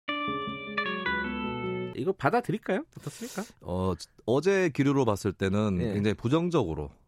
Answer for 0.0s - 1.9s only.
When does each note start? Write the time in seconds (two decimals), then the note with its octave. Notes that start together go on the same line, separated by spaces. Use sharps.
0.08 D4 D5
0.28 C#3
0.47 C#3
0.66 G#3
0.78 D5
0.85 F#3 C#5
1.05 C#2 B4
1.24 B3 A4
1.44 B2
1.63 F#3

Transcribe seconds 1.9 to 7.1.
이거 받아들일까요? 어떻습니까? 어, 어제 기류로 봤을 때는 예. 굉장히 부정적으로